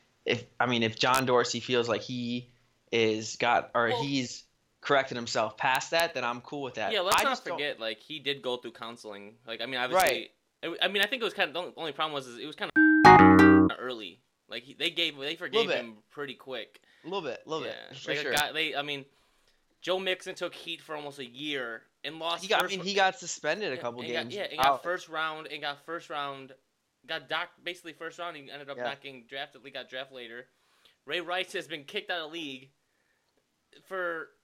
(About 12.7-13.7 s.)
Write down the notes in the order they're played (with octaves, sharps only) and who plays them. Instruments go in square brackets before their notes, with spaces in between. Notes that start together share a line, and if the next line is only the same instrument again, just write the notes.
[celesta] D#4 G6
[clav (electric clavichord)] G#1 F#4 A#5 [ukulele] G#5 [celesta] D#6 C7
[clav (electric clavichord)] F#2 [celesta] D#4
[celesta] D#4 [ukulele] G4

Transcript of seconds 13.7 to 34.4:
of early. Like he, they gave they forgave him pretty quick. A little bit, a little yeah. bit. For like sure. Guy, they, I mean, Joe Mixon took heat for almost a year and lost. He got, I mean, he got suspended a couple games. Got, yeah, and got first round and got first round, got docked basically first round. He ended up yeah. not getting drafted. He got drafted later. Ray Rice has been kicked out of league for.